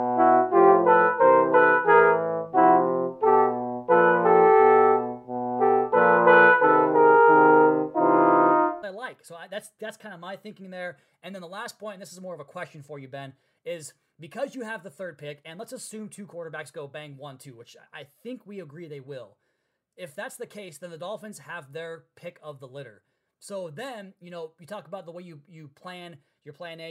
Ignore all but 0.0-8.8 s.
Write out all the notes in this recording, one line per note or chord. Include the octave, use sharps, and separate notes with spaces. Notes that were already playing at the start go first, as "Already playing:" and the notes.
Already playing: B2
E4 F#4
A2 F3 F4 G4
A4 B4
C3 E3 A#4 C5
A4 B4
A2 E3 G#4 A#4
C3 F3 E4 F#4
B2 G4 A4
A#2 F3 A4 B4
G4 A4
B2
B2
G4 A4
A#2 F3 A4 B4
A4 B4
C3 D#3 A4 B4
G#4 A#4
C3 D#3
C3 E3 D#4 F4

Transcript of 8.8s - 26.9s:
I like. So I, that's that's kind of my thinking there. And then the last point, and this is more of a question for you, Ben, is because you have the third pick, and let's assume two quarterbacks go bang one two, which I think we agree they will. If that's the case, then the Dolphins have their pick of the litter. So then, you know, you talk about the way you you plan your plan A,